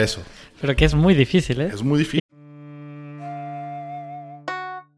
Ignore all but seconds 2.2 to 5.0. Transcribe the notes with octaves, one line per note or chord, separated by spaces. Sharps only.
D3
F5
F#4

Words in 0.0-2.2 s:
eso. Pero que es muy difícil, ¿eh? Es muy difícil.